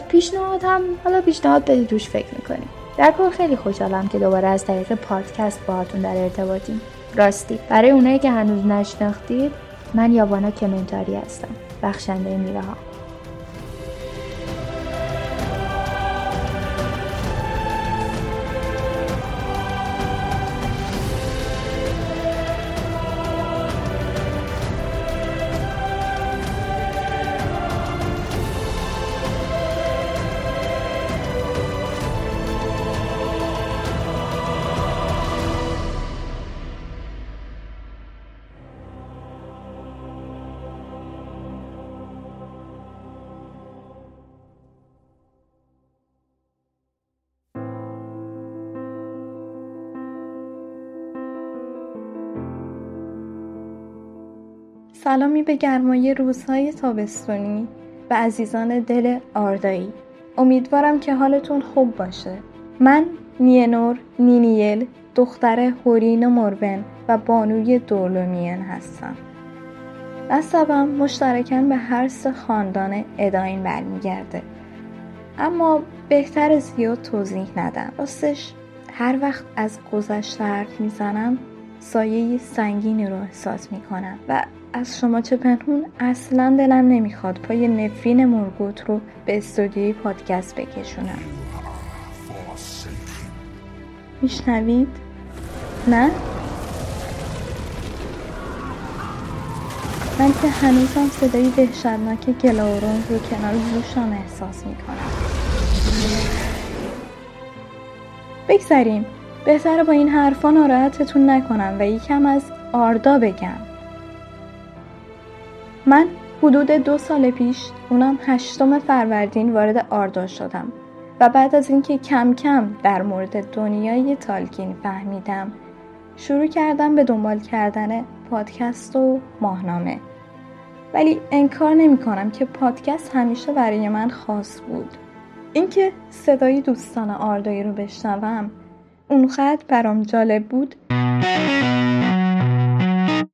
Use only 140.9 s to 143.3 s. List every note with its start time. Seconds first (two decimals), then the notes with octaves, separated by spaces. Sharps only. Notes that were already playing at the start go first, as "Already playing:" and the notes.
Already playing: B2
141.22 F#3 F#4
141.35 D#4
141.48 C#4
141.61 B2 B3
142.01 F#3
142.40 B2
142.80 F#3
143.08 D#4